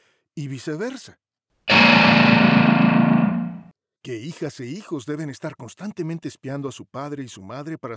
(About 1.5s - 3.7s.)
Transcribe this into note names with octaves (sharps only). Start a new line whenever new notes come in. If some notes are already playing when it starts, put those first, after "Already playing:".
F3 G#3 A#3 C#5 D5